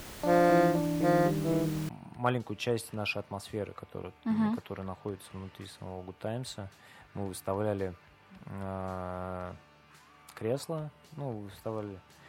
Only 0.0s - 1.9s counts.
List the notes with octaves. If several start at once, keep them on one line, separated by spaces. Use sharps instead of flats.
F3 D4
E3
D4
D#3 F3
G3
E3
D#3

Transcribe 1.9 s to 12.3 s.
маленькую часть нашей атмосферы, которая, uh-huh. которая находится внутри самого Good Times. Мы выставляли кресла, ну, выставляли...